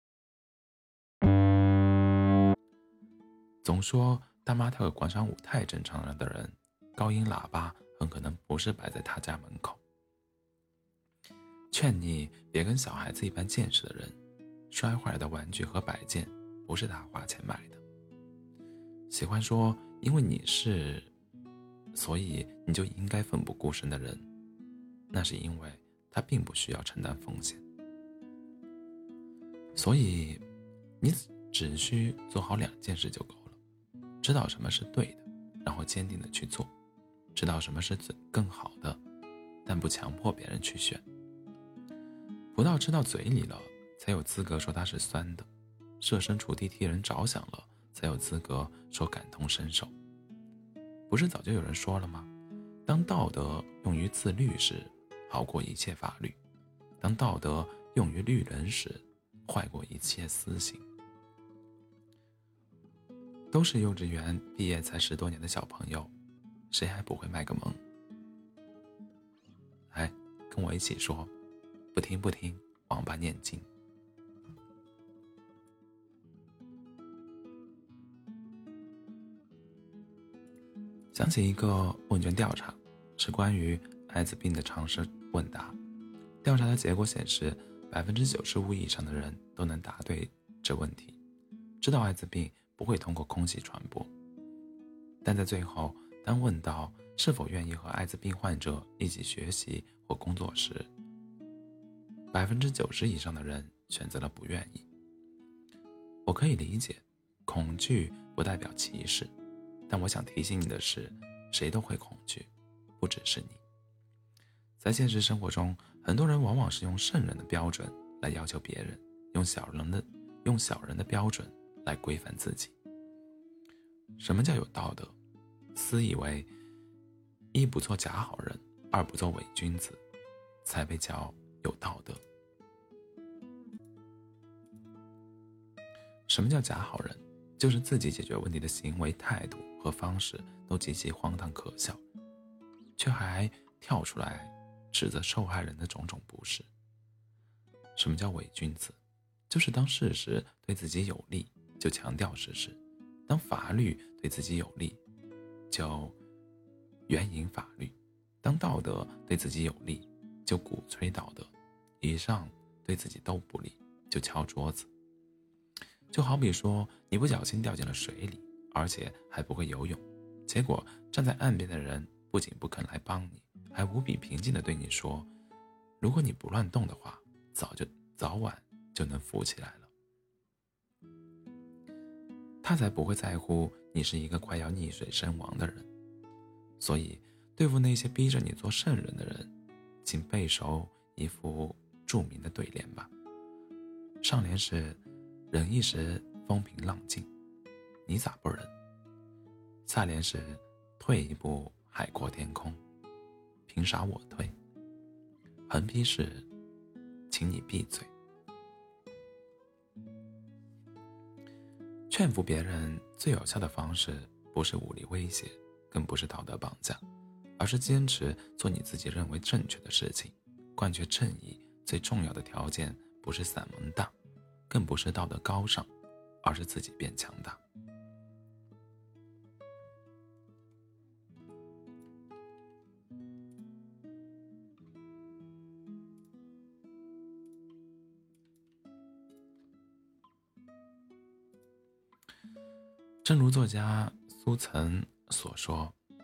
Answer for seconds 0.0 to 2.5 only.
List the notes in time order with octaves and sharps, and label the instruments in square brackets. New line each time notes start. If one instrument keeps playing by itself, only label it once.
[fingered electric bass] G2 G3